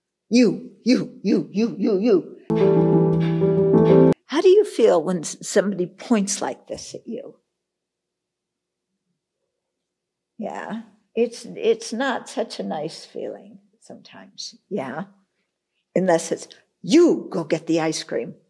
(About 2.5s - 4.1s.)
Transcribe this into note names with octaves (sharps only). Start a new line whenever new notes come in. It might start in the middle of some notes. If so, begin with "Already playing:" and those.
Already playing: E3 A3
G3
E3
E3
G3
G3
E3 A3
G3 C4